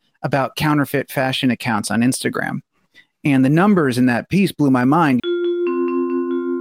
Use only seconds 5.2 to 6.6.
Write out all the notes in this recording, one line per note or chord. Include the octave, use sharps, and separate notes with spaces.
F4
F4
C4
C4
C4
F4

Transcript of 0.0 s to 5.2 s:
about counterfeit fashion accounts on Instagram. And the numbers in that piece blew my mind.